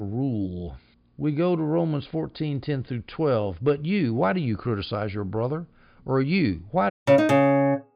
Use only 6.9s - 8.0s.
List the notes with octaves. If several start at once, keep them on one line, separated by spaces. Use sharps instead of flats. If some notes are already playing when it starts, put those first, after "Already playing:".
C#3
D#4
C#3